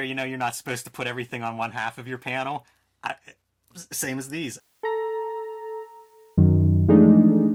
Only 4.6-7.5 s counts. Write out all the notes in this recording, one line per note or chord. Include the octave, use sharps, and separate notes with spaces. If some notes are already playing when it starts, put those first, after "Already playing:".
A4 A#5
F#2 D#3
E3 F3 G#3 A3 D4 D#4